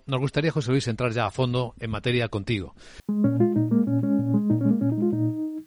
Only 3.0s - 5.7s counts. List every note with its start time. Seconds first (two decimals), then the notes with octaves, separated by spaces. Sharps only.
3.09 G#3
3.24 A#2 C#4
3.40 G#3 F4
3.56 A#2 D#4
3.71 G#3 A#3
3.87 A#2 C#4
4.03 G#3 C#4
4.18 A#2
4.34 G#3
4.50 A#2 D#4
4.61 C#4
4.65 G#3
4.71 A#3
4.81 A#2 C#4
4.92 D#4
4.97 G#3 F4
5.13 A#2 D#4